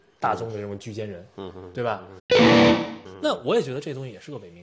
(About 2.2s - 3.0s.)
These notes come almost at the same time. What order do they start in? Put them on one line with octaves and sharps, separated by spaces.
B4 A4 A#3 E4 D4